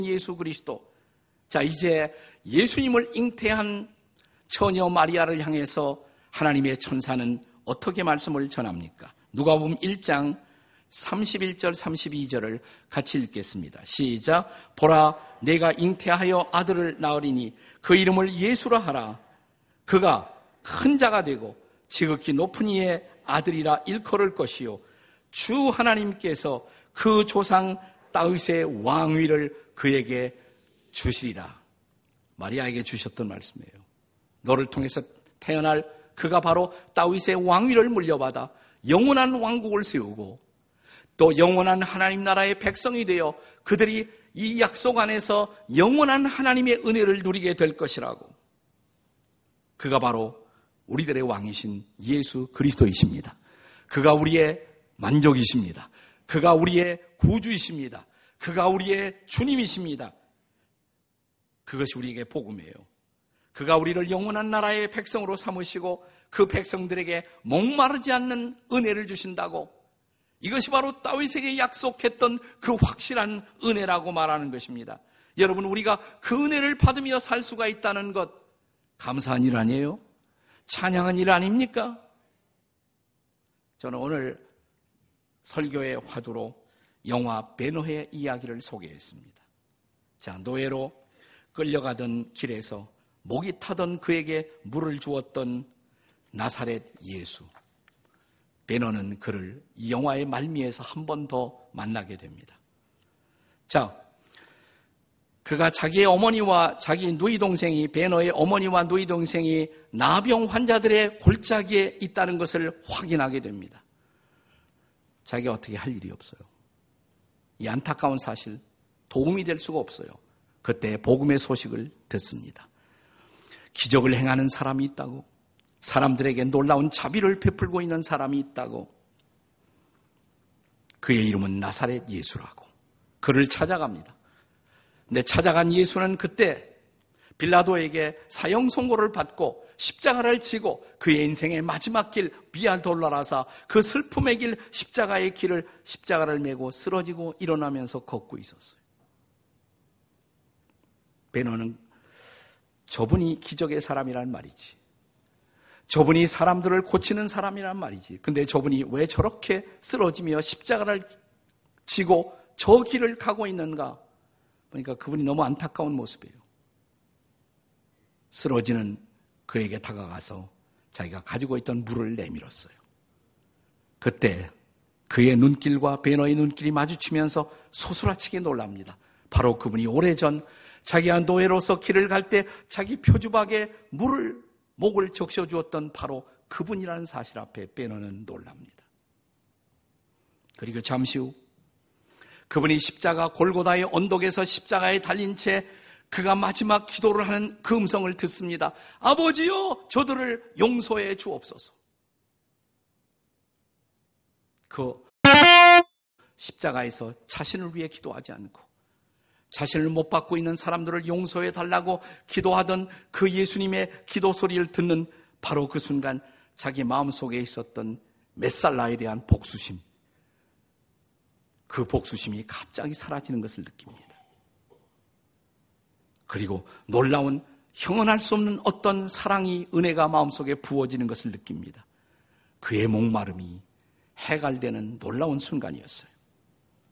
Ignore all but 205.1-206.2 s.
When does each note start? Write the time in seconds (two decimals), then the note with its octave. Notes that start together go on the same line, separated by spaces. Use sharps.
205.25 C#4
205.34 D4
205.43 F4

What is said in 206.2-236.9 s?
십자가에서 자신을 위해 기도하지 않고 자신을 못 받고 있는 사람들을 용서해 달라고 기도하던 그 예수님의 기도 소리를 듣는 바로 그 순간 자기 마음속에 있었던 메살라에 대한 복수심, 그 복수심이 갑자기 사라지는 것을 느낍니다. 그리고 놀라운 형언할 수 없는 어떤 사랑이 은혜가 마음속에 부어지는 것을 느낍니다. 그의 목마름이 해갈되는 놀라운 순간이었어요.